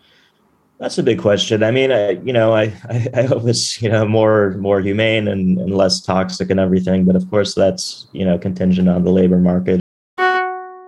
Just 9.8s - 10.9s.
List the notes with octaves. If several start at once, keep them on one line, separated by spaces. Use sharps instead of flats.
F#4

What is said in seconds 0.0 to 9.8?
that's a big question. I mean, I, you know, I, I, hope it's, you know, more, more humane and, and less toxic and everything. But of course, that's, you know, contingent on the labor market.